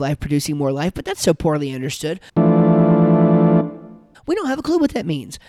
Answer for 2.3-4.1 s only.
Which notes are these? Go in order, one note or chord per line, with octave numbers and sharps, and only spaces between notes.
E3 F3 A3 D4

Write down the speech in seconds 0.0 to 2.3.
life producing more life, but that's so poorly understood.